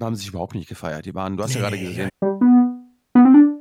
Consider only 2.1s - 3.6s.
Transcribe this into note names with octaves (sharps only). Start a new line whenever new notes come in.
G3
B3
B3
C4
D4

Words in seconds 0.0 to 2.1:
haben sich überhaupt nicht gefeiert. Die waren, du hast nee, ja gerade gesehen,